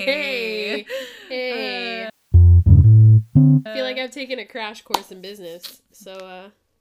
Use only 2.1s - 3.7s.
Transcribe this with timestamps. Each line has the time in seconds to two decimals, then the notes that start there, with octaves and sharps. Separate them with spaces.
2.34 F2
2.66 E2 G2 C#3
2.84 A2
3.35 D3 C4